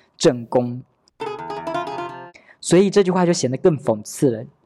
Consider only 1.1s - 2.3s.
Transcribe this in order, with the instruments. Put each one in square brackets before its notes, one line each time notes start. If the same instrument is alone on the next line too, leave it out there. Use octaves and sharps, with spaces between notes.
[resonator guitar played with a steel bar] B2 A4
G#4
E2
G#4
E2
E4
F2 F4
C3 G#4
F4
F3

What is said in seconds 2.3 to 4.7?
所以这句话就显得更讽刺了。